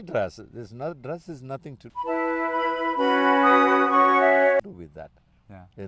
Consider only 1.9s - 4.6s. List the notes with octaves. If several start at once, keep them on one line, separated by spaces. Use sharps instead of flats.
B5
E4 B4 A5
B5
C#4 F#4 B4 B5
D#6
C#4 F#4 C#5 C#6
F#5
E5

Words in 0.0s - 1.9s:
dress. There's no dress is nothing to